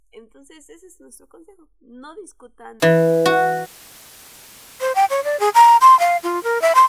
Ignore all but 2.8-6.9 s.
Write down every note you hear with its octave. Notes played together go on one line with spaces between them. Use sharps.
E3
F#4
C5
G5
C#5
D5
G#4
A#5
C6
F5
F4
A#4
E5
C6